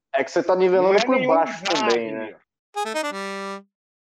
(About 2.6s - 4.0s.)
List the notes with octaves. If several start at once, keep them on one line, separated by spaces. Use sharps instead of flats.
G#4
A3
D#4
D4
G3